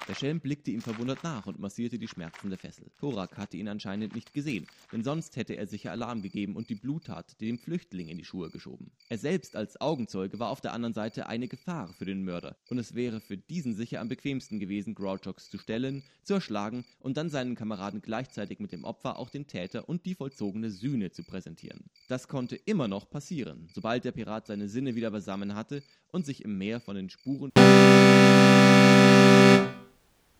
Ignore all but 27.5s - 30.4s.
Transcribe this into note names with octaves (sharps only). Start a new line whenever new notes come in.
C3 G3 B3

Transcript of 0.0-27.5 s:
Der Schelm blickte ihm verwundert nach und massierte die schmerzende Fessel. Thorak hatte ihn anscheinend nicht gesehen, denn sonst hätte er sicher Alarm gegeben und die Bluttat dem Flüchtling in die Schuhe geschoben. Er selbst als Augenzeuge war auf der anderen Seite eine Gefahr für den Mörder, und es wäre für diesen sicher am bequemsten gewesen, Grouchox zu stellen, zu erschlagen und dann seinen Kameraden gleichzeitig mit dem Opfer Opfer auch den Täter und die vollzogene Sühne zu präsentieren. Das konnte immer noch passieren, sobald der Pirat seine Sinne wieder beisammen hatte und sich im Meer von den Spuren